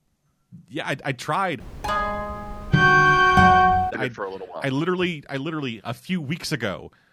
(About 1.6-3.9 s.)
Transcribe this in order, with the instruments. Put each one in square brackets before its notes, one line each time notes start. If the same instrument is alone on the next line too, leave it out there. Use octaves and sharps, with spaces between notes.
[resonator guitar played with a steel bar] G#3 G#5
[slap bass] D3 D#3 G3 [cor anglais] F#4 [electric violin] G5 G6
[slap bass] F2 F#3 [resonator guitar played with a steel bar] F#5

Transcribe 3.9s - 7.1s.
I for a little while. I literally, I literally a few weeks ago